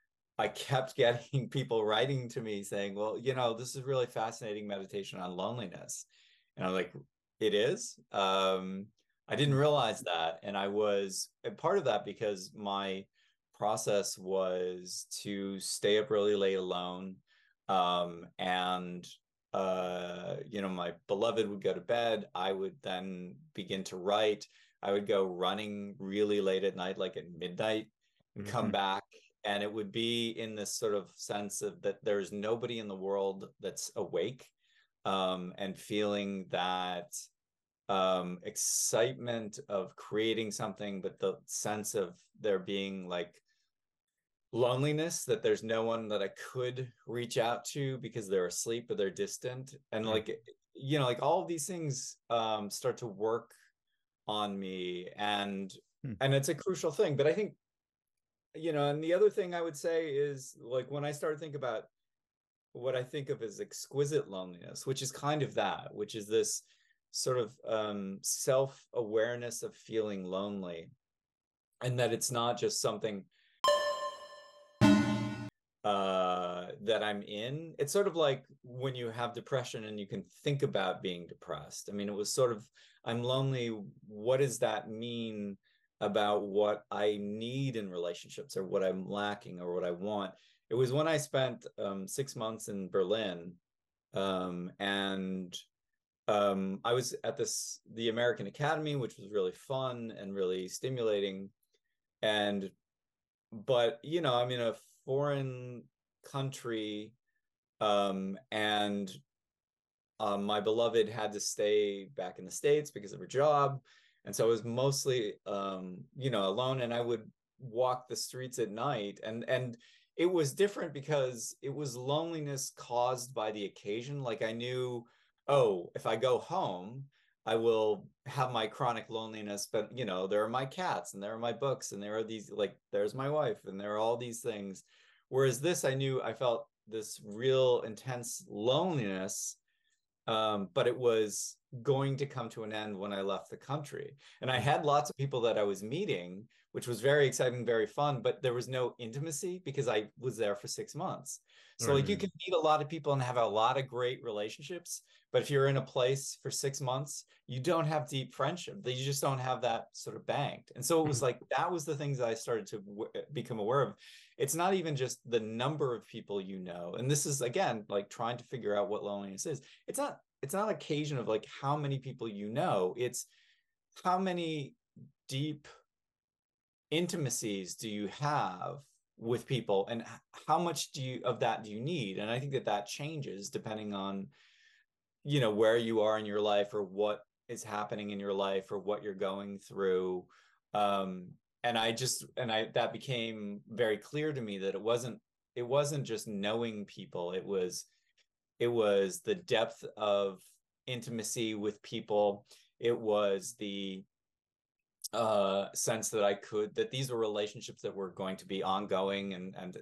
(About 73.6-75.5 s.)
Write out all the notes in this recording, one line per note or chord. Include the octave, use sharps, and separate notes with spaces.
D5 C6
A#2 G#3 D4